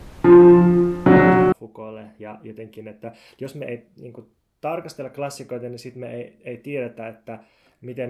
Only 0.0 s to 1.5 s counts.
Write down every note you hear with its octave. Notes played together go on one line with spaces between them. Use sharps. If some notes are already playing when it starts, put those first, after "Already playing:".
F3
F#3